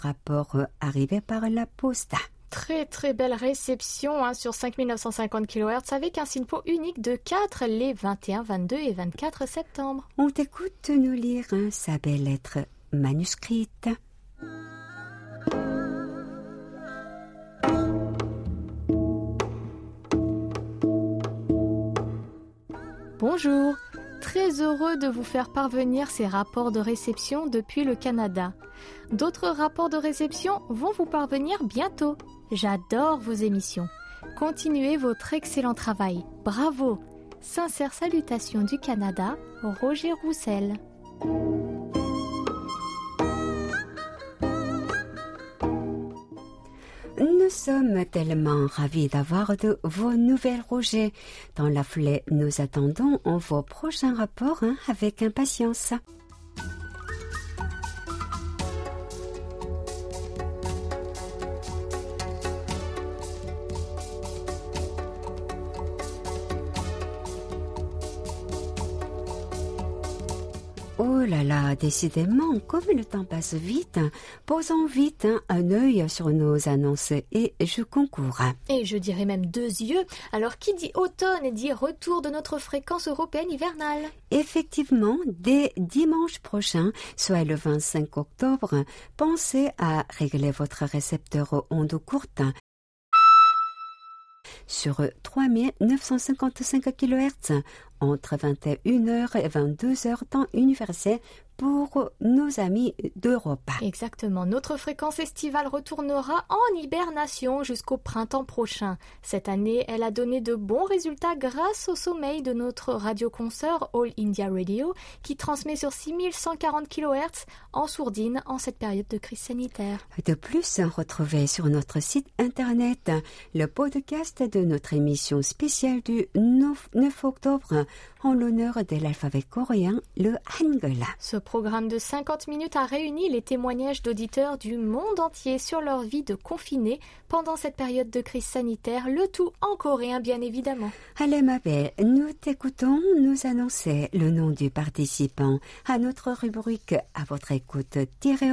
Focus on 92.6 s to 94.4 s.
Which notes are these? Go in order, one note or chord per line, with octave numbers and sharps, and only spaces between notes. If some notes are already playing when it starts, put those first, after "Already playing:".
E6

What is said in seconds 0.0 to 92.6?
rapports arrivés par la poste très très belle réception hein, sur 5950 kHz avec un SINPO unique de 4 les 21, 22 et 24 septembre. On t'écoute nous lire sa belle lettre manuscrite. Bonjour, très heureux de vous faire parvenir ces rapports de réception depuis le Canada. D'autres rapports de réception vont vous parvenir bientôt. J'adore vos émissions. Continuez votre excellent travail. Bravo. Sincère salutation du Canada, Roger Roussel. Nous sommes tellement ravis d'avoir de vos nouvelles, Roger. Dans la foulée, nous attendons vos prochains rapports hein, avec impatience. Oh là là, décidément, comme le temps passe vite, posons vite un œil sur nos annonces et je concours. Et je dirais même deux yeux. Alors qui dit automne dit retour de notre fréquence européenne hivernale Effectivement, dès dimanche prochain, soit le 25 octobre, pensez à régler votre récepteur onde courte